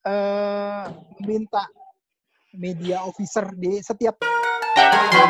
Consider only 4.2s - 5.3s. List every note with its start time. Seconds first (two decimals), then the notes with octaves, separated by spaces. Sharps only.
4.22 A#4
4.43 F#5
4.62 A5
4.76 C#4 G4 E5 F#5 G5 A#5
4.92 G3 G#3 A#4 G#5
5.12 F3 B3 E4 B4 G5 G#5 C6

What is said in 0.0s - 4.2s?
eh, meminta media officer di setiap